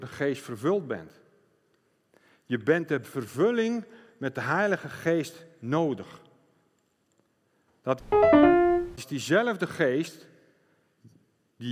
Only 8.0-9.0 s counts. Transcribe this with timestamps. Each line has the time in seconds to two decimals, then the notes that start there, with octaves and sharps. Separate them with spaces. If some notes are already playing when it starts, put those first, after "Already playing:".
8.12 G#4
8.22 E5
8.33 D4
8.43 F4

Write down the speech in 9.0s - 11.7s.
is diezelfde geest die